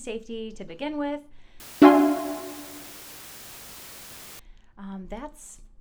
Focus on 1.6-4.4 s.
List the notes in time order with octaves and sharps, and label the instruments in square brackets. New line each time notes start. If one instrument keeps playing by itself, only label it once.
[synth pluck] D4 F#4 E5 F5 G#5 C6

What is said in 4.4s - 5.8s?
Um, that's